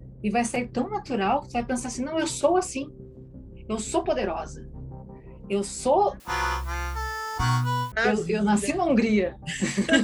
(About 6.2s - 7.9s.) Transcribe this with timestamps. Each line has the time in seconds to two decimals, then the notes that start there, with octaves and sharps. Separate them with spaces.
6.28 C2 F3 F#3 B3
6.66 F3
6.96 A4
7.39 B2 D#3 F#5 C#6
7.63 B4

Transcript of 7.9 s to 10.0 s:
Eu, eu, nasci na Hungria.